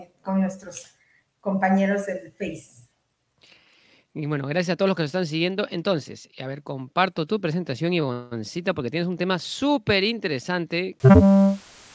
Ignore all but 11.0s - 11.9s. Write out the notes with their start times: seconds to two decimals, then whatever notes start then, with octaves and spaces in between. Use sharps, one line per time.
11.04 C3
11.09 G3
11.14 F2
11.20 G3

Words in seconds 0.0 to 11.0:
con nuestros compañeros del Face. Y bueno, gracias a todos los que nos están siguiendo. Entonces, a ver, comparto tu presentación, Ivoncita, porque tienes un tema súper interesante.